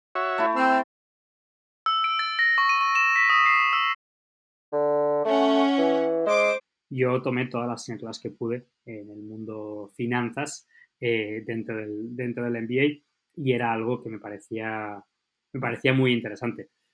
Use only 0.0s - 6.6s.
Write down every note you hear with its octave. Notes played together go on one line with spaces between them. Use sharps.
F#4 C#5 E5
A3 E4
C4 E6
E6
D7
A6
A#6
C#6
D#7
C#6
E7
B6
D#6
C7
E6
D3
A3 C#4 F#5
E3
G#3 C5 D6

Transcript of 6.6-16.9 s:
yo tomé todas las asignaturas que pude en el mundo finanzas eh, dentro, del, dentro del MBA y era algo que me parecía, me parecía muy interesante.